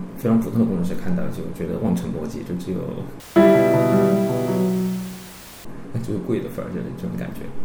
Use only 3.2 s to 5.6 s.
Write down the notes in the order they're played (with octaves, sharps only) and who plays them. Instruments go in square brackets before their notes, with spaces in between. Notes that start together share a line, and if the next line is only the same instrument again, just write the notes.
[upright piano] G3 E4
B2
B2
G3
G3
B2
F#3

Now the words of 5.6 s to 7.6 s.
只有贵的份儿，就是这种感觉。